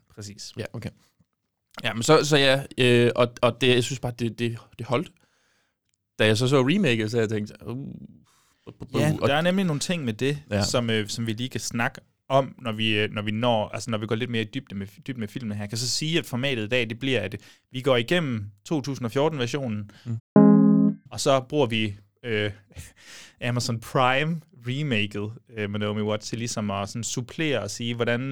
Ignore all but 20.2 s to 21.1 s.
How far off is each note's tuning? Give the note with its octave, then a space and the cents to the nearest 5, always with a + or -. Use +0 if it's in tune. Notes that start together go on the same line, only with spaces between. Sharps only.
E3 +0 G#3 +0 C#4 -45